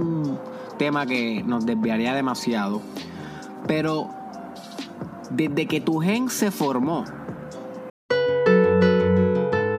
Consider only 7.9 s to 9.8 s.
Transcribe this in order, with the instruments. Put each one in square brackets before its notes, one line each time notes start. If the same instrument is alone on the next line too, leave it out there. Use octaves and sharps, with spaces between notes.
[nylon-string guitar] C#3 [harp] B4
[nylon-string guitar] C#3
[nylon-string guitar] F#3 [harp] A4
[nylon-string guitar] F#2
[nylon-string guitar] F#3 [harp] B4
[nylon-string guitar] F#2
F#3
C#3
[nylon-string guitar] G#2 [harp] A4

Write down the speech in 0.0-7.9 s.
un tema que nos desviaría demasiado. Pero desde que tu gen se formó,